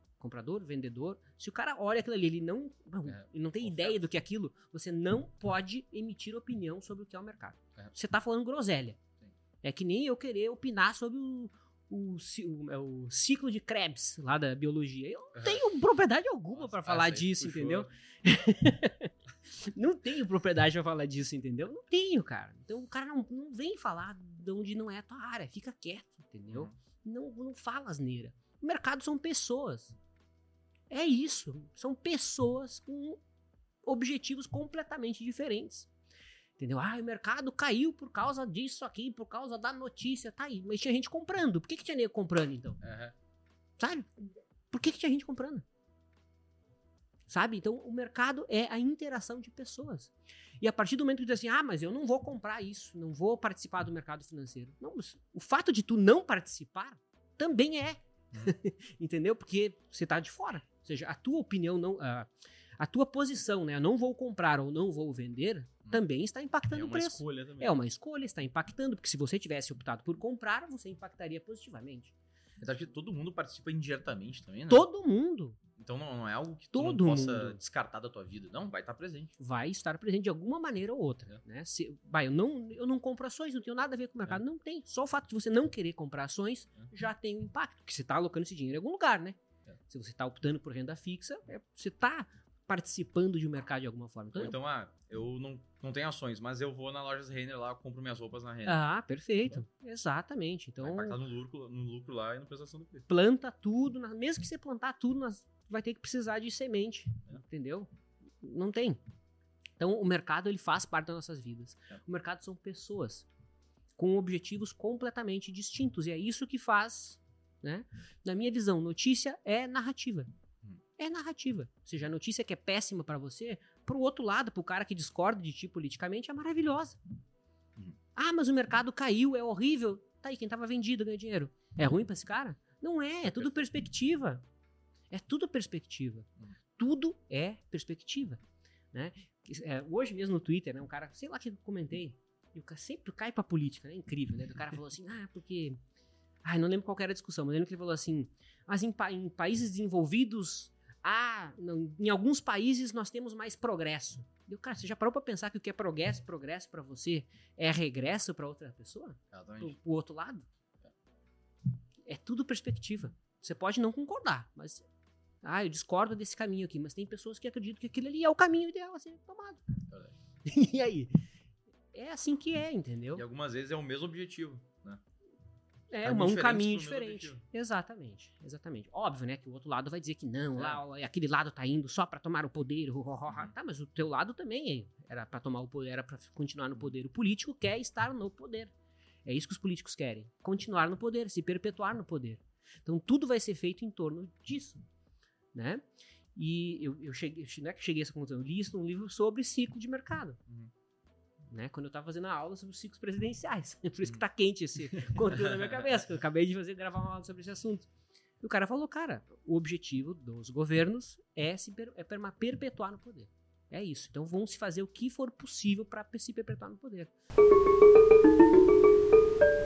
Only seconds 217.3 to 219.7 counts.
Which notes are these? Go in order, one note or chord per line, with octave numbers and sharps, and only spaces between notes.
G#4
G4
G4
G#4
A4
A4
D#4
E4
F#4
G#4
G#4
A4
D5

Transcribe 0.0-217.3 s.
Comprador, vendedor. Se o cara olha aquilo ali, ele não, não, É, ele não tem oferta. ideia do que é aquilo, você não pode emitir opinião sobre o que é o mercado. É. Você tá falando groselha. Sim. É que nem eu querer opinar sobre o, o, o- é o ciclo de Krebs lá da biologia. Eu não tenho propriedade alguma essa falar aí disso, entendeu? Não tenho propriedade pra falar disso, entendeu? Não tenho, cara. Então o cara não, não vem falar de onde não é a tua área. Fica quieto, entendeu? Uhum. Não, não fala asneira. O mercado são pessoas. É isso. São pessoas com objetivos completamente diferentes. Entendeu? Ah, o mercado caiu por causa disso aqui, por causa da notícia. Tá aí. Mas tinha gente comprando. Por que, que tinha nego comprando, então? Aham. Sabe? Por que, que tinha gente comprando? Sabe? Então, o mercado é a interação de pessoas. E a partir do momento que tu diz assim, ah, mas eu não vou comprar isso, não vou participar do mercado financeiro. Não, o fato de tu não participar também é. Entendeu? Porque você tá de fora. Ou seja, a tua opinião não. A, a tua posição, né? Não vou comprar ou não vou vender, Hum. também está impactando É o uma preço. escolha também. É uma escolha, está impactando, porque se você tivesse optado por comprar, você impactaria positivamente. Eu acho que todo mundo participa indiretamente também, né? Todo mundo Então não, não é algo que tu Todo não possa mundo. descartar da tua vida. Não, vai estar presente. vai estar presente de alguma maneira ou outra, né? Se, vai, eu não, eu não compro ações, não tenho nada a ver com o mercado, não tem. Só o fato de você não querer comprar ações É. já tem um impacto, porque você está alocando esse dinheiro em algum lugar, né? É. Se você está optando por renda fixa, é- você está participando de um mercado de alguma forma. Então, Ou então, ah, eu não, não tenho ações, mas eu vou na loja Renner lá, compro minhas roupas na Renner. ah, perfeito. Exatamente. Vai Então, impactar no lucro, no lucro lá e na prestação do preço. planta tudo, na- mesmo que você plantar tudo, nas- vai ter que precisar de semente, É. entendeu? Não tem. Então o mercado ele faz parte das nossas vidas. É. O mercado são pessoas com objetivos completamente distintos e é isso que faz, né? Na minha visão, notícia é narrativa. Hum. É narrativa. Ou seja, a notícia que é péssima pra você, pro outro lado, pro cara que discorda de ti politicamente, é maravilhosa. Hum. Ah, mas o mercado caiu, é horrível. Tá aí, quem tava vendido ganha dinheiro. É ruim pra esse cara? Não é, é tudo perspectiva. É tudo perspectiva. Hum. Tudo é perspectiva. Né? É, hoje mesmo no Twitter, né, um cara, sei lá que eu comentei, e o cara sempre cai pra política, né? Incrível, né? O cara falou assim, ah, porque. Ai, não lembro qual era a discussão, mas eu lembro que ele falou assim: mas em, pa- em países desenvolvidos, ah, não, em alguns países nós temos mais progresso. E o cara, você já parou pra pensar que o que é progresso, progresso pra você é regresso pra outra pessoa? Exatamente. pro outro lado? É tudo perspectiva. Você pode não concordar, mas. Ah, eu discordo desse caminho aqui, mas tem pessoas que acreditam que aquele ali é o caminho ideal a ser tomado. Verdade. e aí? É assim que é, entendeu? E algumas vezes é o mesmo objetivo? É, Caminho um caminho diferente. Exatamente, exatamente. Óbvio, né, que o outro lado vai dizer que não, É. lá, aquele lado tá indo só pra tomar o poder. ho, ho, ho. Uhum. Tá, mas o teu lado também era pra tomar o poder, era pra continuar no poder. O político quer estar no poder. É isso que os políticos querem, continuar no poder, se perpetuar no poder. Então tudo vai ser feito em torno disso, né? E eu, eu cheguei, não é que eu cheguei a essa conclusão, eu li isso num livro sobre ciclo de mercado. Uhum. Né, quando eu tava fazendo a aula sobre os ciclos presidenciais. Por isso que tá quente esse conteúdo na minha cabeça, eu acabei de fazer gravar uma aula sobre esse assunto. E o cara falou, cara, o objetivo dos governos é se per- é perpetuar no poder. É isso. Então vão se fazer o que for possível para se perpetuar no poder.